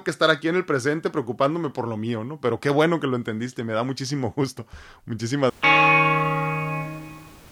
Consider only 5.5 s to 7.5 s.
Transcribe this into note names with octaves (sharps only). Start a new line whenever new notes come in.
D#3 C#4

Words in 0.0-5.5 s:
que estar aquí en el presente preocupándome por lo mío, ¿no? Pero qué bueno que lo entendiste, me da muchísimo gusto. Muchísimas